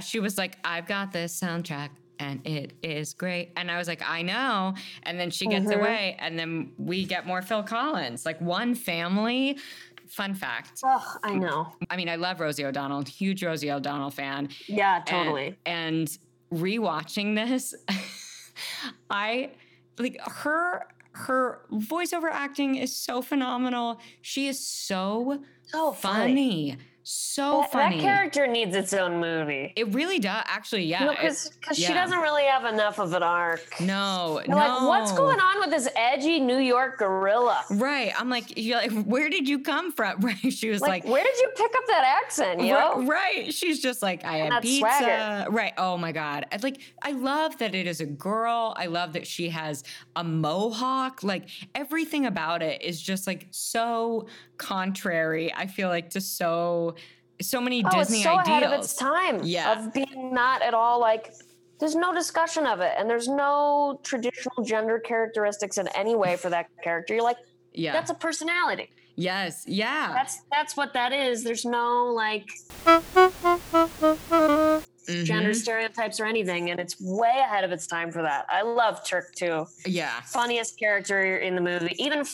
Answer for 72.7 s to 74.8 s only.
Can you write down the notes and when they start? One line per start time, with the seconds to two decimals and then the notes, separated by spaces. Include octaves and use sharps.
72.87 E4
73.16 F#4
73.44 F4
73.74 E4
74.02 D#4
74.32 E4
74.39 D#4
74.48 D4
74.56 D#4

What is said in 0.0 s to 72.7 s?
she was like, I've got this soundtrack and it is great. And I was like, I know. And then she gets mm-hmm. away, and then we get more Phil Collins. Like one family fun fact. Oh, I know. I mean, I love Rosie O'Donnell, huge Rosie O'Donnell fan. Yeah, totally. And, and rewatching this, I like her her voiceover acting is so phenomenal. She is so so funny. funny so that, funny. That character needs its own movie. It really does, actually. Yeah, because yeah. she doesn't really have enough of an arc. No, no. Like, what's going on with this edgy New York gorilla? Right. I'm like, you're like, where did you come from? Right. She was like, like where did you pick up that accent, yo? Right. She's just like, I had pizza. Swagger. Right. Oh my god. I like. I love that it is a girl. I love that she has a mohawk. Like everything about it is just like so contrary. I feel like to so so many oh, Disney it's so ideals. ahead of its time. Yeah. Of being not at all like there's no discussion of it and there's no traditional gender characteristics in any way for that character. You're like, yeah. That's a personality. Yes. Yeah. That's that's what that is. There's no like